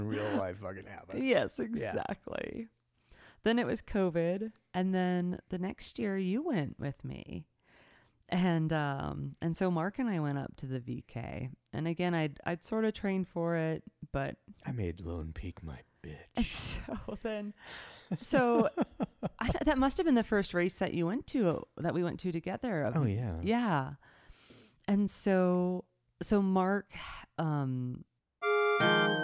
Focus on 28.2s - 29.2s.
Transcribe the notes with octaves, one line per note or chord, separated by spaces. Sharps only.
G#4 F5 D6
D#3 F3 G#3 G6